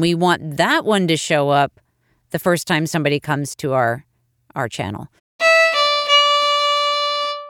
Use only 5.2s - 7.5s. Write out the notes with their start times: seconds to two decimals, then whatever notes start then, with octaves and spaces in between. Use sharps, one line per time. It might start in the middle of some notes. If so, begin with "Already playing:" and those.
5.41 E5
5.75 D5
6.08 D5